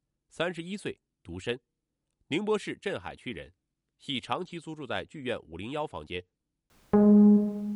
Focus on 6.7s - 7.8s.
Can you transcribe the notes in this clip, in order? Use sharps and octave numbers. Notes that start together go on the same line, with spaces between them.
G#3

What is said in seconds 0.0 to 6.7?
三十一岁，独身，宁波市镇海区人，系长期租住在剧院五零幺房间。